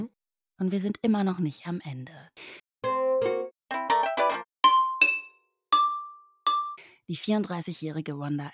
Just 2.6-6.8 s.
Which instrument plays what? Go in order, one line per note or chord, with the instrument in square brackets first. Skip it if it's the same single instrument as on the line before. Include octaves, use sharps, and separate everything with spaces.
[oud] C4
A#3 F#4
[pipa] C4 E4
A3 A#4 D5 A#5
E5 G5
E4 G4 B4 D5
F3 G3 A#3
[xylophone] C6
E7
D6
D6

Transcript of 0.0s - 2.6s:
Mhm. Und wir sind immer noch nicht am Ende.